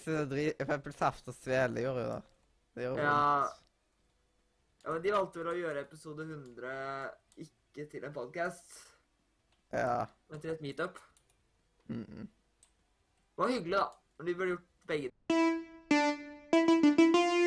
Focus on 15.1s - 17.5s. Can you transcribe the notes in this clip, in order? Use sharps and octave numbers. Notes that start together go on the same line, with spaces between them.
E4
D4
E4
E4
D4
E4
F4